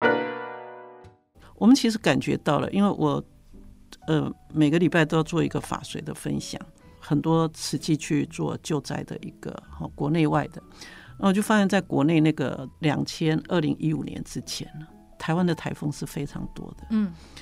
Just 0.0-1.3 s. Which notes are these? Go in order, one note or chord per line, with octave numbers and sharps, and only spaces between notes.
B2 A#3 D4 A#4 B4 F#6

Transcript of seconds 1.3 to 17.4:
我们其实感觉到了，因为我呃每个礼拜都要做一个法水的分享，很多实际去做救灾的一个哈国内外的，那我就发现，在国内那个两千二零一五年之前呢，台湾的台风是非常多的，嗯。